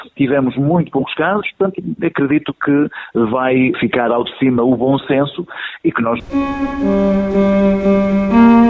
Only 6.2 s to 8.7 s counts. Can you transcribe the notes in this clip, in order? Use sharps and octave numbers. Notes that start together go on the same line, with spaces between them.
C#4
G3
G3
G3
A#3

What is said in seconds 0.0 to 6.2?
tivemos muito poucos casos, portanto, acredito que que vai ficar ao de cima o bom senso e que nós